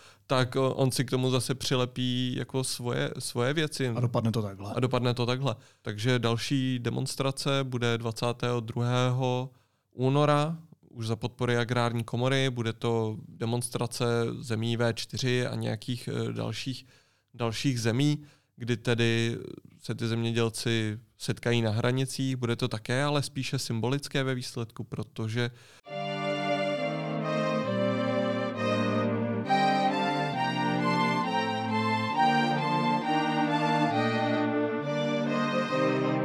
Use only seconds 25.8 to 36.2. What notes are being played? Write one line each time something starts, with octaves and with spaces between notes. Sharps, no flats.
D3 G3 D4 D5 F5
D#3 A3 C4
C5 D#5
A#2 G3 C4 D5
A2 G3 A#3 D4 C5 D#5
D3 G3 C4 D#5 G5
F5 A5
C3 F3 A#3 D4 G5 A#5
A5 C6
A2 A3 C4 G5 A#5
A5 C6
D3 F3 A#3 G5 A#5
A5 C6
D#3 A#3 D4 G5 A#5
F5 A5
A#2 A3 D4 D#5 G5
D3 G3 A#3 D4 D5
C5 D#5
C3 D#3 G3 C4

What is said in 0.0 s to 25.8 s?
tak eh, on si k tomu zase přilepí jako svoje, svoje věci. A dopadne to takhle. A dopadne to takhle. Takže další demonstrace bude 22. února, už za podpory agrární komory, bude to demonstrace zemí V4 a nějakých eh, dalších, dalších zemí kdy tedy se ty zemědělci setkají na hranicích, bude to také, ale spíše symbolické ve výsledku, protože